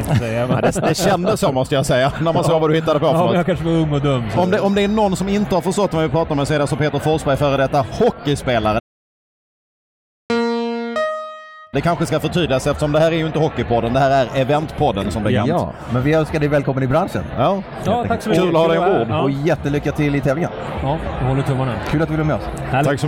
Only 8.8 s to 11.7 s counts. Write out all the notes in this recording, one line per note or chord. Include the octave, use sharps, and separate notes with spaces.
A#3
D#5